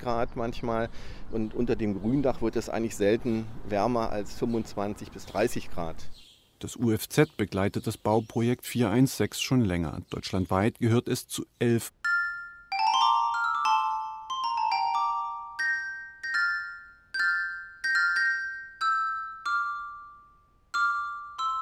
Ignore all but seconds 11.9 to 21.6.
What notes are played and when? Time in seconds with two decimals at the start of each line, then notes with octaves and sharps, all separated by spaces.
12.04 F6 A6
12.72 G5
12.79 A5
12.87 A#5
12.94 C6
13.01 A#5 D6
13.34 F6
13.44 E6
13.55 D6
13.65 A5 C6
14.30 C6
14.44 A#5
14.57 A5
14.72 G5 A#5
14.94 A#5 D6
15.59 G6 A#6
16.23 G6 A#6
16.34 F6 A6
17.14 G6
17.19 F6 A6
17.84 G6 A#6
17.95 F6 A6
18.16 G6 A#6
18.81 E6 G6
19.46 D6 F6
20.74 D6 F6
21.39 C6 E6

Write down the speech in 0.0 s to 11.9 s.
Grad manchmal und unter dem Gründach wird es eigentlich selten wärmer als 25 bis 30 Grad. Das UFZ begleitet das Bauprojekt 416 schon länger. Deutschlandweit gehört es zu elf